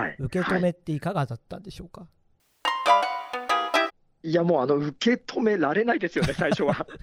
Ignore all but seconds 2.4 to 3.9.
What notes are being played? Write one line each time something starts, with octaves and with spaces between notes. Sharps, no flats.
A#5 C6
G#3 D5 F5 B5
F#5
B3
E3 A#3 G4 G#4
E4 G4 D#5 E5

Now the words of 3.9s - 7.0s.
いや、もうあの、受け止められないですよね、 最初は。